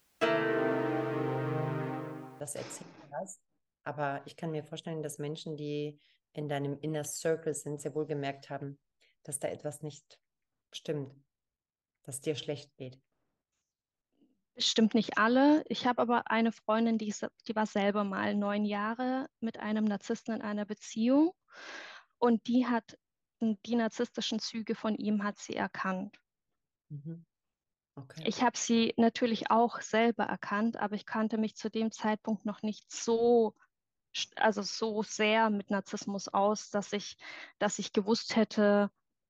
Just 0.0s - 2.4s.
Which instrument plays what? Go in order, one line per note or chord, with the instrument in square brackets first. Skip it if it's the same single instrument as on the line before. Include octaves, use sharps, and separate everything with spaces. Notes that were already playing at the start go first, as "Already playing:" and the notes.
[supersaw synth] C3 D#3 [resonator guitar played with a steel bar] A3 A#3 E4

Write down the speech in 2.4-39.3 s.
das erzählt hast. Aber ich kann mir vorstellen, dass Menschen, die in deinem Inner Circle sind, sehr wohl gemerkt haben, dass da etwas nicht stimmt, dass dir schlecht geht. Stimmt nicht alle. Ich habe aber eine Freundin, die, die war selber mal neun Jahre mit einem Narzissten in einer Beziehung und die hat die narzisstischen Züge von ihm hat sie erkannt. Mhm. Okay. Ich habe sie natürlich auch selber erkannt, aber ich kannte mich zu dem Zeitpunkt noch nicht so, also so sehr mit Narzissmus aus, dass ich, dass ich gewusst hätte,